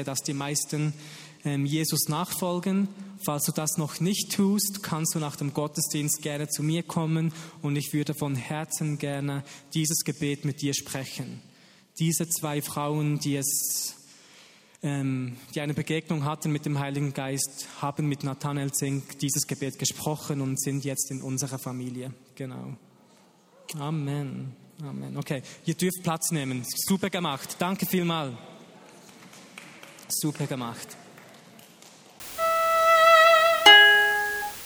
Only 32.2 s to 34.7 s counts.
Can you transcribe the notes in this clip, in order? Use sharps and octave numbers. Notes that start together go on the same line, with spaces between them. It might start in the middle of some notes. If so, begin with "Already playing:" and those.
E5
G#4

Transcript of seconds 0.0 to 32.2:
dass die meisten ähm, Jesus nachfolgen. Falls du das noch nicht tust, kannst du nach dem Gottesdienst gerne zu mir kommen und ich würde von Herzen gerne dieses Gebet mit dir sprechen. Diese zwei Frauen, die es die eine Begegnung hatten mit dem Heiligen Geist, haben mit Nathanael Zink dieses Gebet gesprochen und sind jetzt in unserer Familie. Genau. Amen. Amen. Okay, ihr dürft Platz nehmen. Super gemacht. Danke vielmal. Super gemacht.